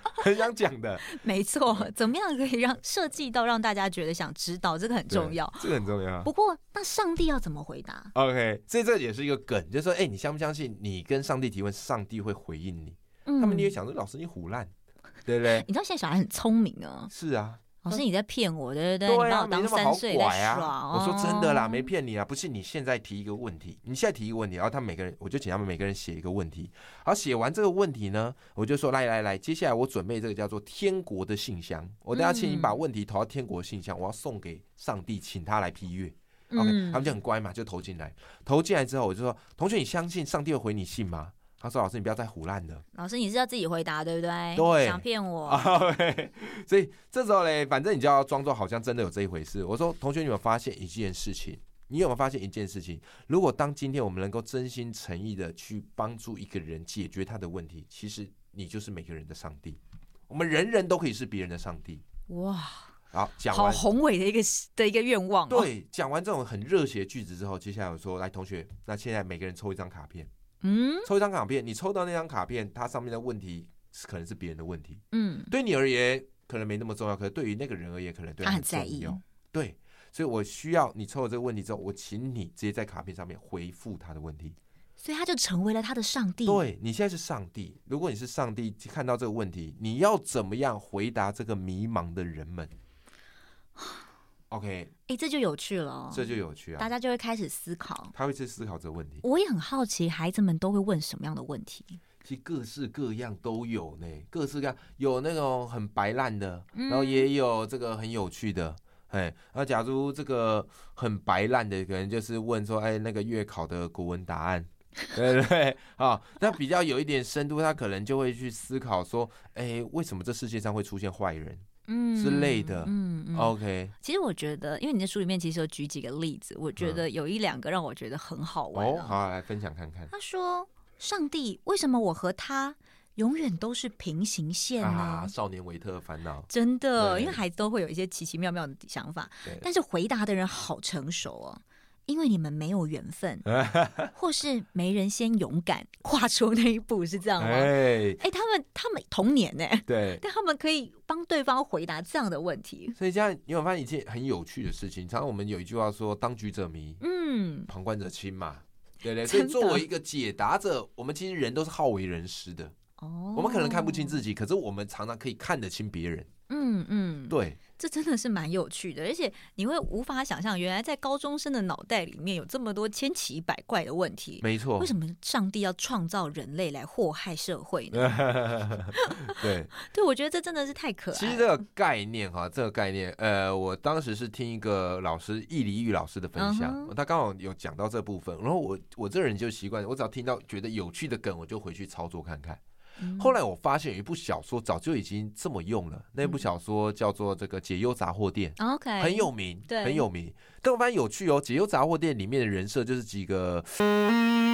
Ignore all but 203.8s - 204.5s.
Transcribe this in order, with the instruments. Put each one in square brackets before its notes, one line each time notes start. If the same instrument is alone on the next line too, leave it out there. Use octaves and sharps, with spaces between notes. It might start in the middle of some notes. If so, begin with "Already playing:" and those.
Already playing: [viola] G#3
A#3